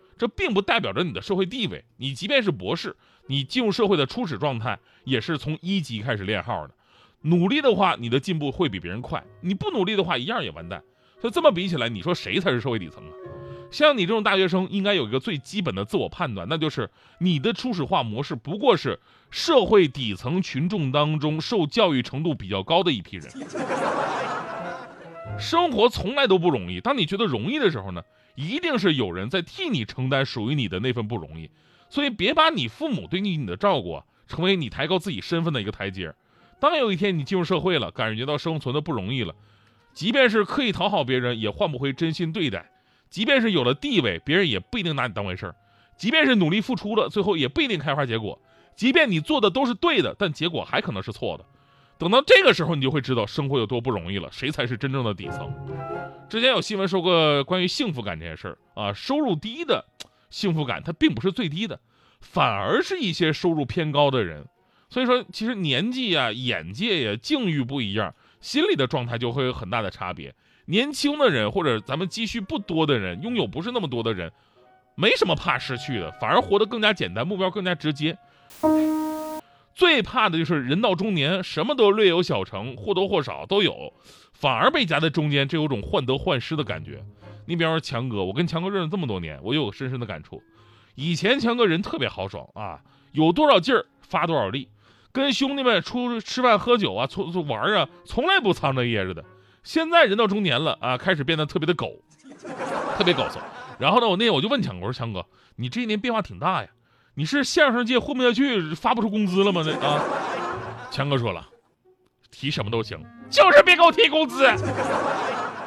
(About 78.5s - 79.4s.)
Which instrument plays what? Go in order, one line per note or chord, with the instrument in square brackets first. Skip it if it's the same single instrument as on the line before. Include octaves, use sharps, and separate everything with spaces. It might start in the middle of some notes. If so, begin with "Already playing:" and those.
[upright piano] D#4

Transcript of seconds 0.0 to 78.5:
这并不代表着你的社会地位。你即便是博士，你进入社会的初始状态也是从一级开始练号的。努力的话，你的进步会比别人快；你不努力的话，一样也完蛋。就这么比起来，你说谁才是社会底层啊？像你这种大学生，应该有一个最基本的自我判断，那就是你的初始化模式不过是社会底层群众当中受教育程度比较高的一批人。生活从来都不容易，当你觉得容易的时候呢，一定是有人在替你承担属于你的那份不容易。所以别把你父母对你你的照顾啊，成为你抬高自己身份的一个台阶。当有一天你进入社会了，感觉到生存的不容易了，即便是刻意讨好别人，也换不回真心对待。即便是有了地位，别人也不一定拿你当回事儿；即便是努力付出了，最后也不一定开花结果；即便你做的都是对的，但结果还可能是错的。等到这个时候，你就会知道生活有多不容易了，谁才是真正的底层。之前有新闻说过关于幸福感这件事儿啊，收入低的幸福感它并不是最低的，反而是一些收入偏高的人。所以说，其实年纪呀、眼界呀、境遇不一样，心理的状态就会有很大的差别。年轻的人或者咱们积蓄不多的人，拥有不是那么多的人，没什么怕失去的，反而活得更加简单，目标更加直接。